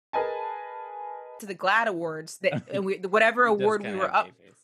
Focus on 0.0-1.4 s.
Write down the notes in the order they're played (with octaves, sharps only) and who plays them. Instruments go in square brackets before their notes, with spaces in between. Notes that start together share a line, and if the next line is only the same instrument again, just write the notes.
[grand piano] G#4 A#4 B4 D#5 G#5 A5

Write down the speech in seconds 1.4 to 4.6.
to the GLAAD Awards, that and we, whatever award we were up,